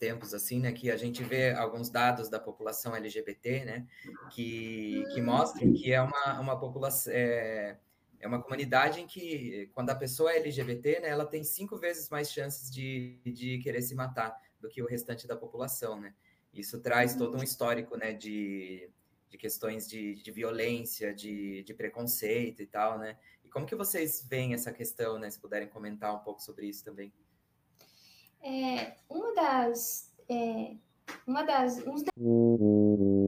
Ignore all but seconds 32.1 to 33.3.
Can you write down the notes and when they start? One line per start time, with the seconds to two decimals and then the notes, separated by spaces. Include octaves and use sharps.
32.19 A#2
32.58 G#2
32.97 G2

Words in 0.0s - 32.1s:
tempos, assim, né, que a gente vê alguns dados da população LGBT, né, que, que mostram que é uma, uma população... É, é uma comunidade em que, quando a pessoa é LGBT, né, ela tem cinco vezes mais chances de, de querer se matar do que o restante da população, né? Isso traz todo um histórico, né, de, de questões de, de violência, de, de preconceito e tal, né? E como que vocês veem essa questão, né? Se puderem comentar um pouco sobre isso também. É, uma das, é, uma das, um,